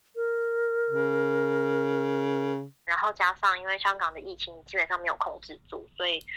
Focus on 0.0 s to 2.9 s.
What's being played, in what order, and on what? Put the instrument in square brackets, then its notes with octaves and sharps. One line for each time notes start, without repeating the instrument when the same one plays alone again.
[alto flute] A#4
[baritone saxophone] C#3